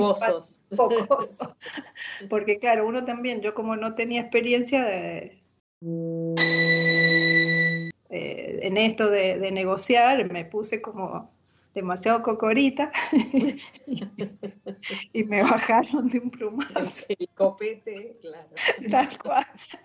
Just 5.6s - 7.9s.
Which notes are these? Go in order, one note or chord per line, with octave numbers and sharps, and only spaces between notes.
E3
B6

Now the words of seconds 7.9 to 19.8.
eh, en esto de, negociar, me puse como demasiado cocorita y, me bajaron de un plumazo. El copete, claro. Tal cual.